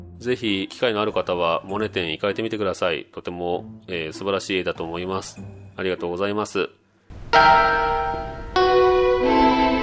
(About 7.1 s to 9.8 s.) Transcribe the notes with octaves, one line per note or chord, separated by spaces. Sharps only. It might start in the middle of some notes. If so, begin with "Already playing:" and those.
A#4 E5 G5
F#4 B4
C4 E4 A4